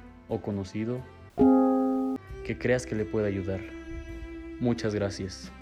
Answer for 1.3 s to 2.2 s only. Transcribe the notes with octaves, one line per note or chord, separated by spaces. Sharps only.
C4 G#4 F5